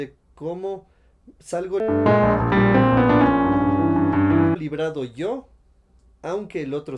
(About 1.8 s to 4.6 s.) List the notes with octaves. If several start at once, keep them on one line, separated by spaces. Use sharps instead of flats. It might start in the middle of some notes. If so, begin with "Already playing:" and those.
Already playing: A3
G2
A#2 G#3
A#1
A#1
G3
A#2
A#2 C4
A#1
B3
A#2 D4
C#4
A#1
G2
G2
E3
G2
G2
E3